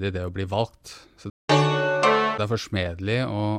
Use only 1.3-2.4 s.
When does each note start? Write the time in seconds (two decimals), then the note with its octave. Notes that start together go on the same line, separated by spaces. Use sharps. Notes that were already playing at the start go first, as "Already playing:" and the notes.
1.49 D3 D#3 D4 F#4 C#5
2.03 A3 C5 D5 F#5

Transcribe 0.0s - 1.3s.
i det å bli valgt. Så